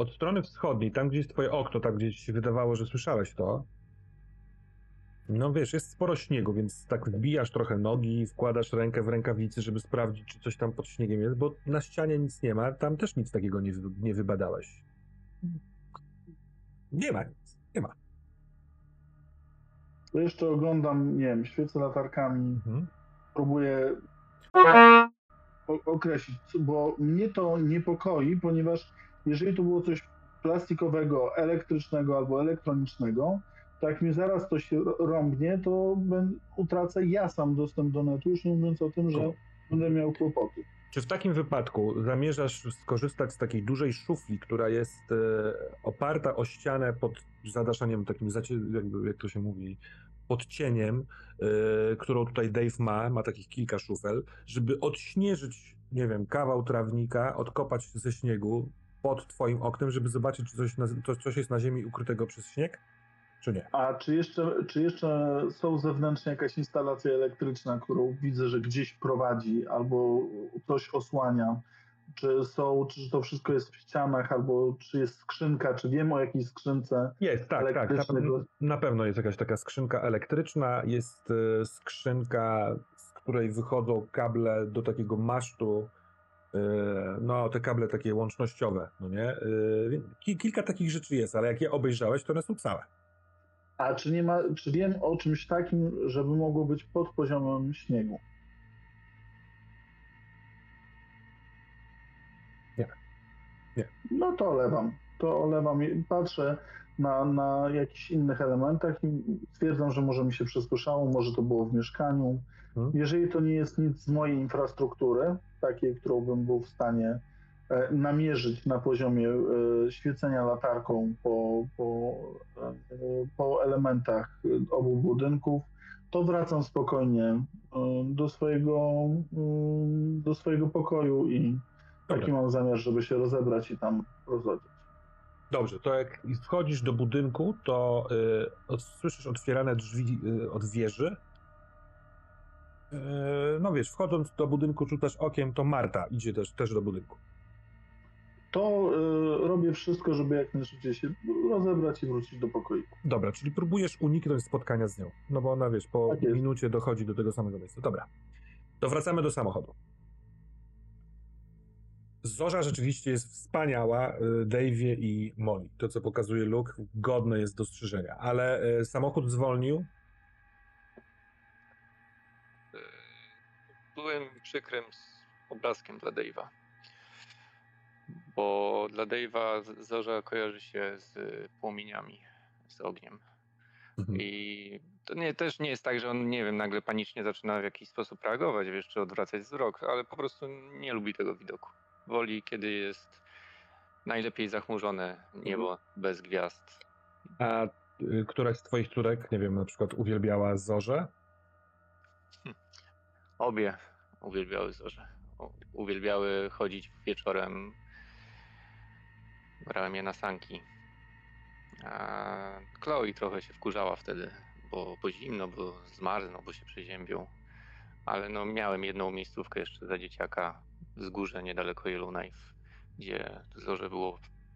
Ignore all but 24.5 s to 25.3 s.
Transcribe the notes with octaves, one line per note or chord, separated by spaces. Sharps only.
F#4
E3
A#3